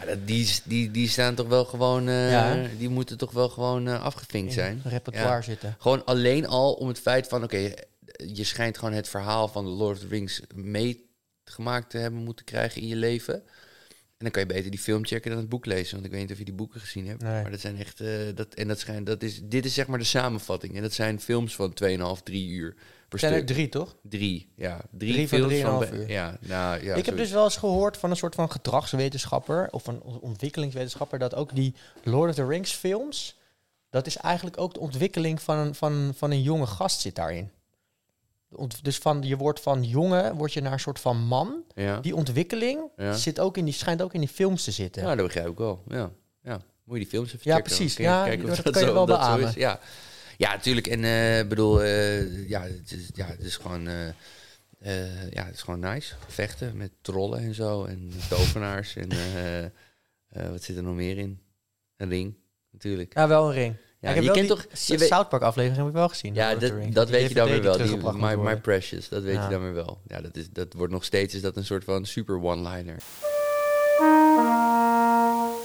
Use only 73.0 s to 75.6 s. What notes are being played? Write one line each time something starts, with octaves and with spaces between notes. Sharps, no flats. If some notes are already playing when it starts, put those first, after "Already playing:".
D5
D#4
A#3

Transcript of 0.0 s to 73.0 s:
Ja, dat- die, die, die staan toch wel gewoon... eh, Ja. Die moeten toch wel gewoon eh, afgevinkt zijn. Repertoire Ja. zitten. Gewoon alleen al om het feit van, oké, je schijnt gewoon het verhaal van de Lord of the Rings meegemaakt te hebben moeten krijgen in je leven. En dan kan je beter die film checken dan het boek lezen. Want ik weet niet of je die boeken gezien hebt. Nee. Maar dat zijn echt, eh, dat, en dat schijnt, dat is, dit is zeg maar de samenvatting. En dat zijn films van 2,5, 3 uur per zijn er drie, toch? Drie, ja. Drie, Drie van films 3,5 van, uur. Ja, nou, ja. ik heb dus wel eens gehoord van een soort van gedragswetenschapper of een on- ontwikkelingswetenschapper dat ook die Lord of the Rings films, dat is eigenlijk ook de ontwikkeling van een, van, van een jonge gast zit daarin. Dus van, je wordt van jongen, word je naar een soort van man. Ja. Die ontwikkeling Ja. zit ook in die, schijnt ook in die films te zitten. Ja, dat begrijp ik wel. Ja, ja. moet je die films even Ja, checken. precies. Ja, kijken of dat kan je wel dat beamen. Ja. ja, natuurlijk. En eh, bedoel, eh, ja, het is, ja, het is gewoon... eh, ja, het is gewoon nice. Vechten met trollen en zo. En tovenaars. en wat zit er nog meer in? Een ring, natuurlijk. Ja, wel een ring. Ja, ik heb je kent toch- je South Park aflevering heb ik wel gezien. Ja, dat, weet je dan weer wel. Die, my, my. Precious, dat weet Ja. je dan weer wel. Ja, dat, is, dat wordt nog steeds is dat een soort van super one-liner.